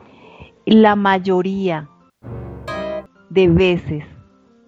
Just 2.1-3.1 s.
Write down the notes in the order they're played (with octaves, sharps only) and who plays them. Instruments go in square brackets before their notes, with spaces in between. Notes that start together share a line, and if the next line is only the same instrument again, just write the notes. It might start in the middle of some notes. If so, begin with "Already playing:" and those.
[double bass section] C#2 F#2 A#2
[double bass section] F#2 G3 [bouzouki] E4 C5 D#5